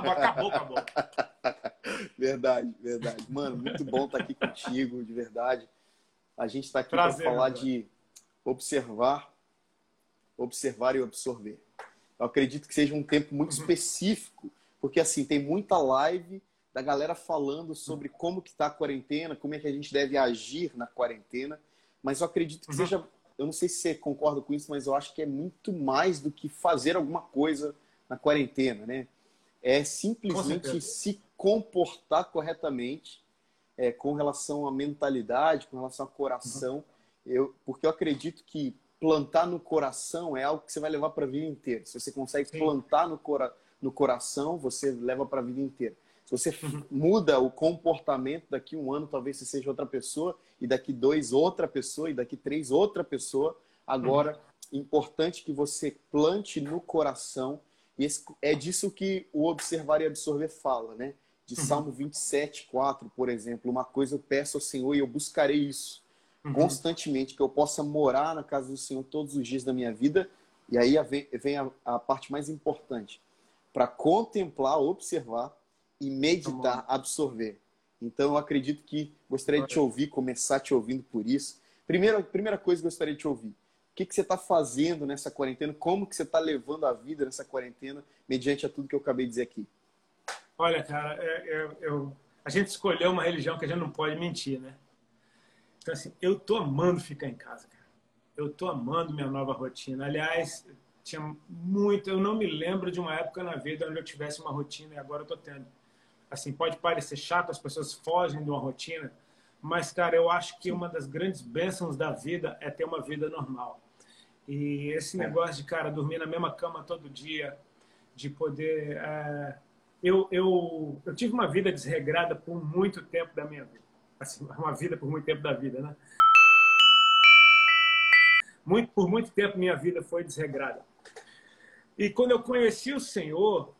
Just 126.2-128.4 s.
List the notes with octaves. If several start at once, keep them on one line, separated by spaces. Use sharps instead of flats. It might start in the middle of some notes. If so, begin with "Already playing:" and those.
Already playing: E6
E7
F#7
D7
B6
B6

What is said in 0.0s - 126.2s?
bola, acabou com a bola. Verdade, verdade. Mano, muito bom estar aqui contigo, de verdade. A gente está aqui para falar de observar, observar e absorver. Eu acredito que seja um tempo muito uhum. específico, porque assim, tem muita live da galera falando sobre como que está a quarentena, como é que a gente deve agir na quarentena. Mas eu acredito que uhum. seja, eu não sei se você concorda com isso, mas eu acho que é muito mais do que fazer alguma coisa na quarentena, né? É simplesmente se comportar corretamente é, com relação à mentalidade, com relação ao coração. Uhum. Eu, porque eu acredito que plantar no coração, é algo que você vai levar para a vida inteira. Se você consegue Sim. plantar no, cora no coração, você leva para a vida inteira. Se você muda o comportamento, daqui um ano talvez você seja outra pessoa, e daqui dois outra pessoa, e daqui três outra pessoa. Agora, importante que você plante no coração, e esse, é disso que o Observar e Absorver fala, né? De Salmo 27, 4, por exemplo. Uma coisa eu peço ao Senhor e eu buscarei isso constantemente, que eu possa morar na casa do Senhor todos os dias da minha vida. E aí vem, a, a parte mais importante, para contemplar, observar e meditar, absorver. Então eu acredito que gostaria de te ouvir, começar te ouvindo por isso. Primeira, primeira coisa que eu gostaria de te ouvir. O que, que você está fazendo nessa quarentena? Como que você está levando a vida nessa quarentena, mediante a tudo que eu acabei de dizer aqui? Olha, cara, é, é, eu, a gente escolheu uma religião que a gente não pode mentir, né? Então, assim, eu tô amando ficar em casa, cara. Eu tô amando minha nova rotina. Aliás, tinha muito. Eu não me lembro de uma época na vida onde eu tivesse uma rotina e agora eu tô tendo. Assim, pode parecer chato, as pessoas fogem de uma rotina, mas, cara, eu acho que uma das grandes bênçãos da vida é ter uma vida normal. E esse negócio de, cara, dormir na mesma cama todo dia, de poder. É... Eu, eu, eu tive uma vida desregrada por muito tempo da minha vida. Assim, uma vida por muito tempo da vida, né?